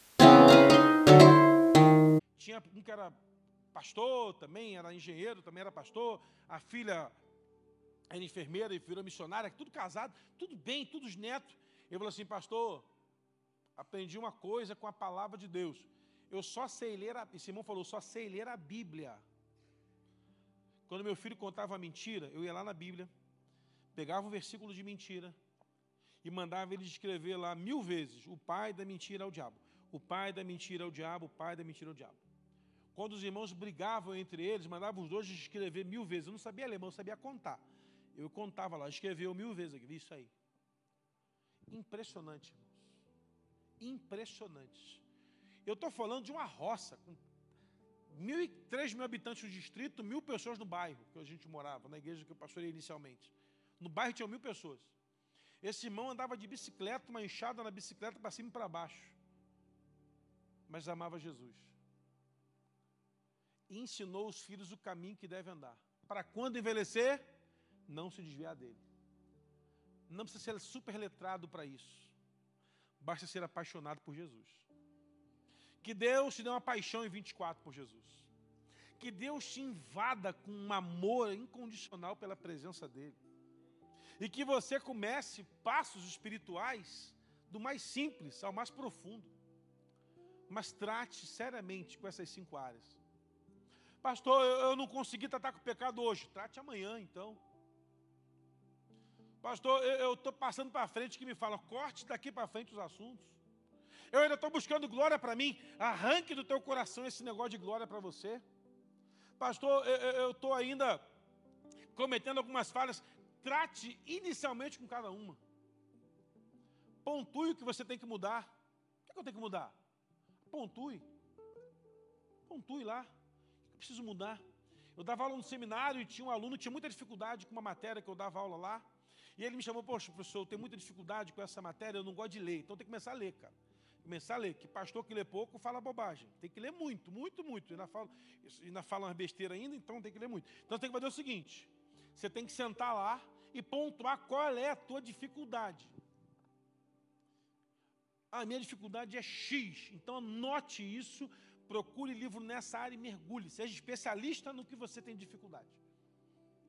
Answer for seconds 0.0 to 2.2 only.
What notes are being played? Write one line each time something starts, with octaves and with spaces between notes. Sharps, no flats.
C#3 E3 B3 C4
B4 F5 A#5
D#4 C6
D3 F#3 A4
E4 C5
D#3